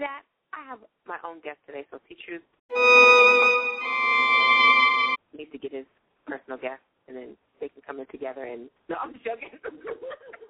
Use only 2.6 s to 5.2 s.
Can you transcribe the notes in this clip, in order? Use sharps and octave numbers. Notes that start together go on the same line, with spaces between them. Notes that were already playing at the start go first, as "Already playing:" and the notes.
B4 D#6
C6 D6